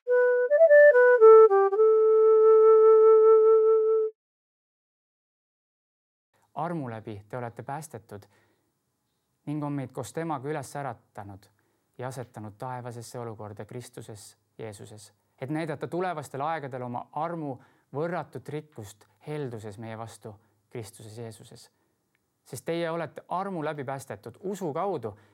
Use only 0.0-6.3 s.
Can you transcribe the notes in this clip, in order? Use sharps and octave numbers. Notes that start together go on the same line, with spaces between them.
B4
D5
E5
D5
B4
A4
G4
G4
A4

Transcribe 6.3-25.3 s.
armu läbi te olete päästetud ning on meid koos temaga üles äratanud ja asetanud taevasesse olukorda Kristuses Jeesuses, et näidata tulevastel aegadel oma armu võrratut rikkust helduses meie vastu Kristuses Jeesuses. sest teie olete armu läbi päästetud usu kaudu